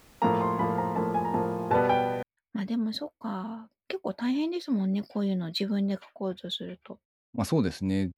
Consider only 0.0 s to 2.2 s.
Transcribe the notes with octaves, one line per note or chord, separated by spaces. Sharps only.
A2 F3 A#3 A#5
C6
A2 F3 A#3 B5
A#5
A2 F3 A#3 A5
G#5
A#5
A2 F3 A#3 A5
B2 G3 B3 A5
G5